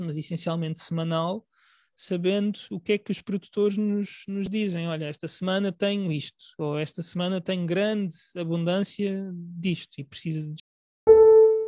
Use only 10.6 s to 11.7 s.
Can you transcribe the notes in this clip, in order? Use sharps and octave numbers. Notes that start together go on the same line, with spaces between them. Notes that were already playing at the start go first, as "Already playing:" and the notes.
A4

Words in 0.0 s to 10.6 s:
mas essencialmente semanal, sabendo o que é que os produtores nos, nos dizem. Olha, esta semana tenho isto, ou esta semana tenho grande abundância disto e preciso de